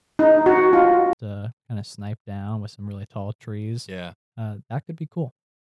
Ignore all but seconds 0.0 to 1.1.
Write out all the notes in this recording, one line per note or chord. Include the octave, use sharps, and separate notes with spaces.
D#4
F#4
F4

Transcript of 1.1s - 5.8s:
to kind of snipe down with some really tall trees. Yeah. Uh, that could be cool.